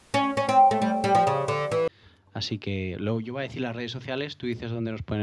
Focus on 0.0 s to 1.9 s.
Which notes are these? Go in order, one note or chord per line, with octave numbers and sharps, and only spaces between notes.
C#4
C#4
C4
A3
G3
G3
F3
C#3
D3
E3